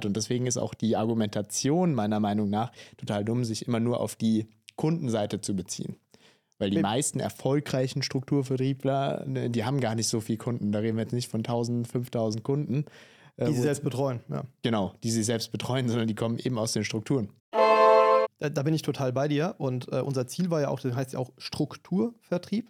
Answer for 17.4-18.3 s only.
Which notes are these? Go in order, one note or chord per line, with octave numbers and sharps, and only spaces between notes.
A3 C5